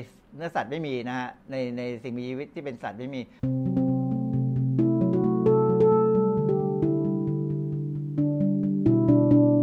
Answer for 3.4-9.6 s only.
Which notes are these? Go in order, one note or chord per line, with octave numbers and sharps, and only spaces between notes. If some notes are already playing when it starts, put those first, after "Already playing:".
C3 C4
F#3
C4
C3
A3
C3
C3
A3 E4
F#3
F#4
A3
C3 A4
F#3
A4
A3
G3
D3
G4
G3
D3 E4
G3
D3
D3
D3
D3
D3 D4
G3
G3
B2 E4
B2 D4
B2 D4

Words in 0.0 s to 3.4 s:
เนื้อสัตว์ไม่มีนะฮะในในสิ่งมีชีวิตที่เป็นสัตว์ไม่มี